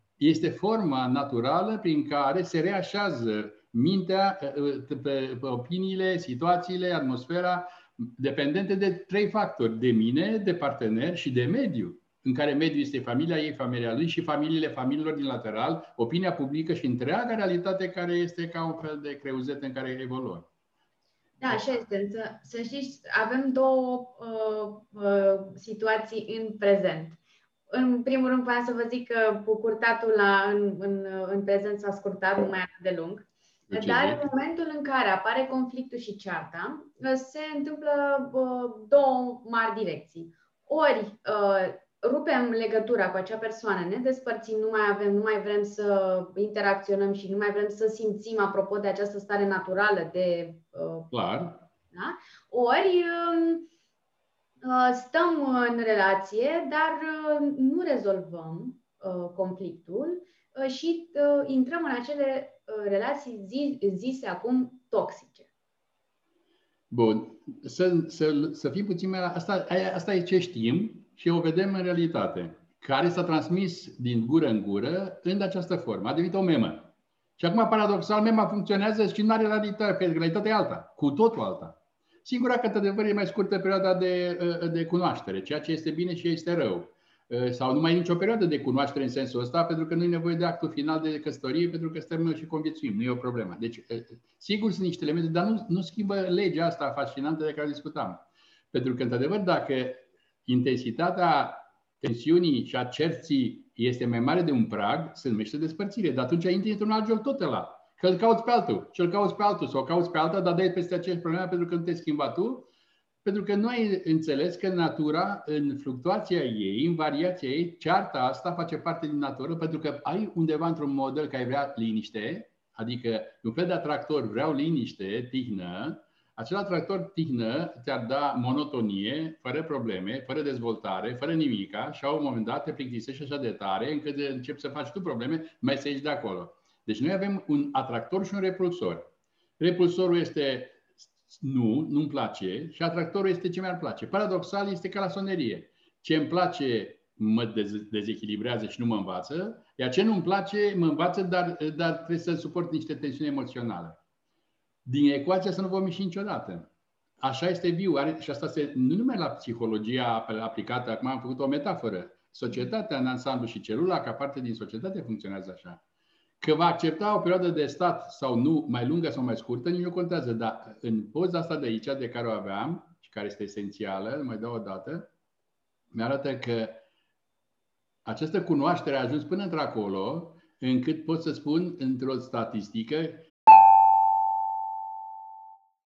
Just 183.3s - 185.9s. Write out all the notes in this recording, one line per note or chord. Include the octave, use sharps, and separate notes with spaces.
G5 A5